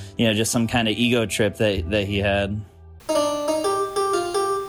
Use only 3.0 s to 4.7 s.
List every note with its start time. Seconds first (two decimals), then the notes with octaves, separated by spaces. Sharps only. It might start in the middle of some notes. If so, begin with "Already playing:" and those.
3.09 D#4
3.15 D4
3.48 D#4
3.64 G4
3.96 G4
4.14 F4
4.35 G4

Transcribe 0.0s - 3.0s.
you know, just some kind of ego trip that, that he had.